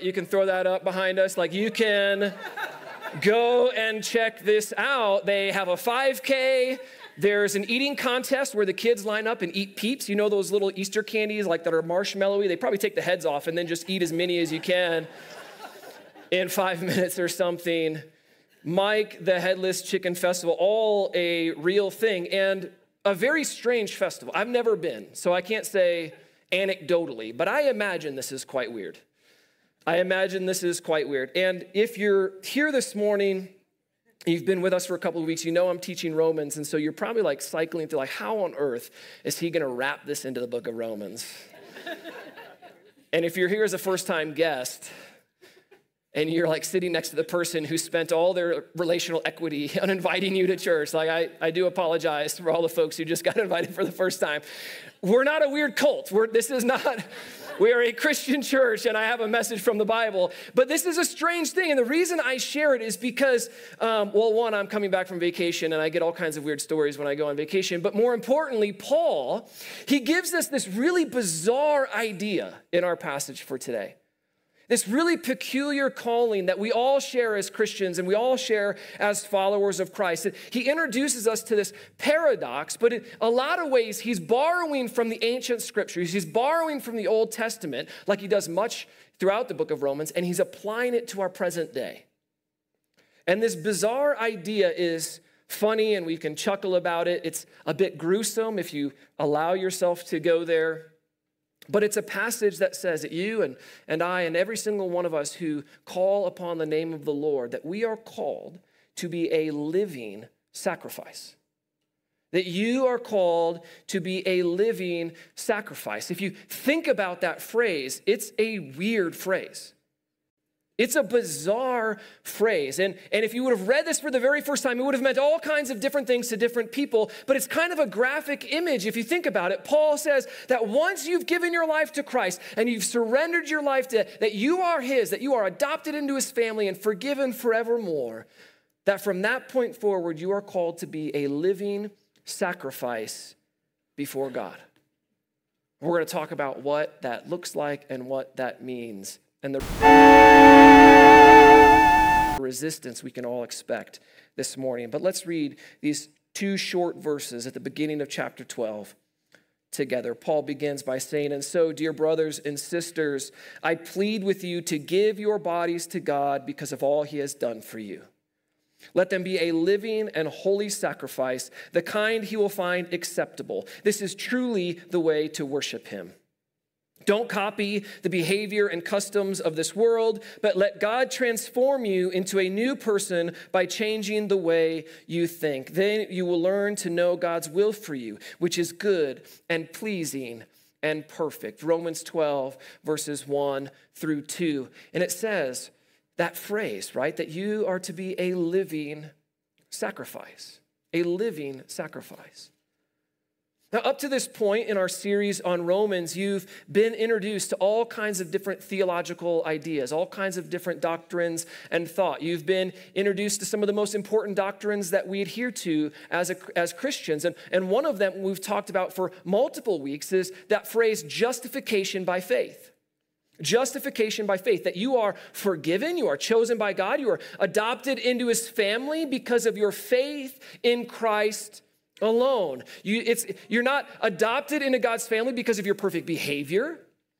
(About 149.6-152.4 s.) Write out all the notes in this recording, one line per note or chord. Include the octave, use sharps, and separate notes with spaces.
C#4 D#4 A4 F#5 A5